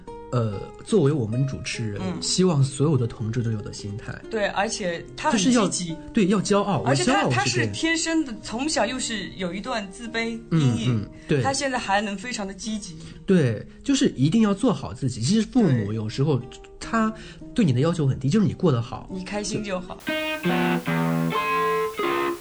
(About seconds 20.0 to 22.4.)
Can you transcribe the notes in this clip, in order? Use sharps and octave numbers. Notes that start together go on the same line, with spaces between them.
D#4
F3 B3
E2
A4 C6
F4 G#4